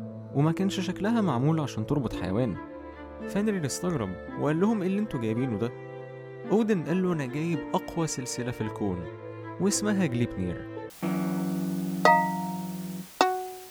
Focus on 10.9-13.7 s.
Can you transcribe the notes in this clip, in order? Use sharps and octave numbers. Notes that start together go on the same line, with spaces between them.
F#2 E3
D#5 F5 A#5
F#4